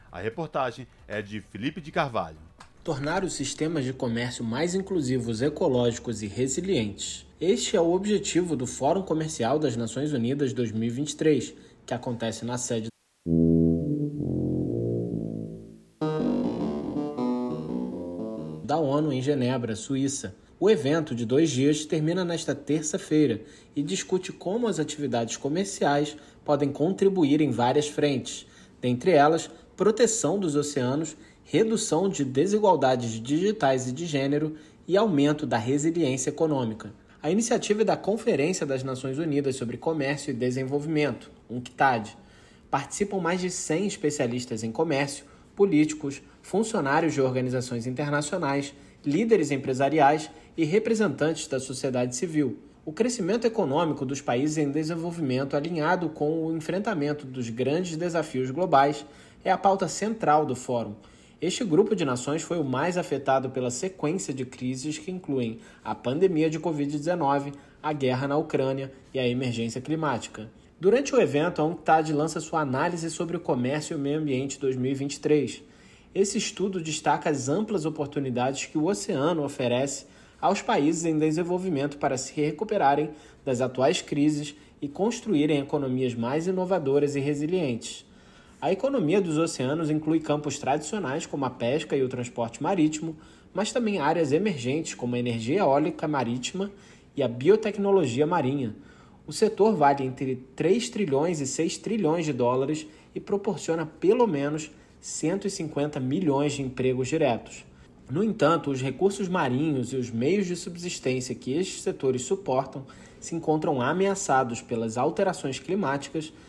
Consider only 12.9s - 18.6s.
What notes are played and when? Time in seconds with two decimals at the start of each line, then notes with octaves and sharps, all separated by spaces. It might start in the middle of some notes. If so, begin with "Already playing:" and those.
13.27 E2
13.81 D3
14.16 F1
14.65 A#1
15.07 A1
16.01 D#3
16.19 G1
16.43 A#1
16.59 D2
16.83 F1
16.96 D3
17.17 B2
17.49 D#2
17.69 B1
17.91 F2
18.18 A2
18.37 D#2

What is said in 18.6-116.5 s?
da ONU em Genebra, Suíça. O evento de dois dias termina nesta terça-feira e discute como as atividades comerciais podem contribuir em várias frentes, dentre elas proteção dos oceanos, redução de desigualdades digitais e de gênero e aumento da resiliência econômica. A iniciativa é da Conferência das Nações Unidas sobre Comércio e Desenvolvimento, UNCTAD. Participam mais de 100 especialistas em comércio, políticos, funcionários de organizações internacionais, líderes empresariais e representantes da sociedade civil. O crescimento econômico dos países em desenvolvimento, alinhado com o enfrentamento dos grandes desafios globais, é a pauta central do Fórum. Este grupo de nações foi o mais afetado pela sequência de crises que incluem a pandemia de Covid-19, a guerra na Ucrânia e a emergência climática. Durante o evento, a UNCTAD lança sua análise sobre o comércio e o meio ambiente 2023. Esse estudo destaca as amplas oportunidades que o oceano oferece aos países em desenvolvimento para se recuperarem das atuais crises e construírem economias mais inovadoras e resilientes. A economia dos oceanos inclui campos tradicionais como a pesca e o transporte marítimo, mas também áreas emergentes como a energia eólica marítima e a biotecnologia marinha. O setor vale entre 3 trilhões e 6 trilhões de dólares e proporciona pelo menos 150 milhões de empregos diretos. No entanto, os recursos marinhos e os meios de subsistência que estes setores suportam se encontram ameaçados pelas alterações climáticas,